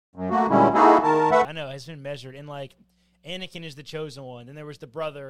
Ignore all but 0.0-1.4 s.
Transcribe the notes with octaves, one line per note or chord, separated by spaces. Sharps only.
F#2
A3 A#3 F#4
A#2 D3 G3 G#3 C#4 E4
A#3 D#4 E4 F#4 G#4 A4
D#3 A#4 A5
A3 B4 E5 F#5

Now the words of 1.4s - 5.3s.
i know it's been measured and like anakin is the chosen one then there was the brother